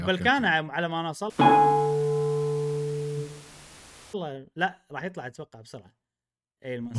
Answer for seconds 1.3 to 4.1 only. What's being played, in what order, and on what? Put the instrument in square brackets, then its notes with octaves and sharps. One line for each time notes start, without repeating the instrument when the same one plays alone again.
[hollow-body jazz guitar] D3 G#5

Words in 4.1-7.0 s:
له لا راح يطلع أتوقع بسرعة. اي